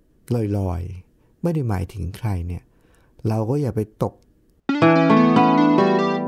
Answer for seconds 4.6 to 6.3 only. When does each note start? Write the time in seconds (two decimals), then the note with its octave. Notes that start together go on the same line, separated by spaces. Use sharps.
4.69 C#4
4.75 D4
4.82 E3
4.95 C#4
5.10 A3
5.16 B3
5.36 B3 C#4
5.57 D4
5.78 G3 F#4
5.99 G4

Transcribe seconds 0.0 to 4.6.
ลอยๆ ไม่ได้หมายถึงใครเนี่ยเราก็อย่าไปตก